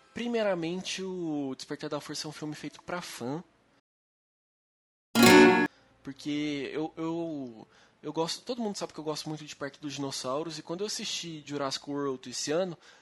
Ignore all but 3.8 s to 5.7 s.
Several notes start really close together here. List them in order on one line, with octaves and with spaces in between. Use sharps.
A#3 C#4 F#4 F#3 D4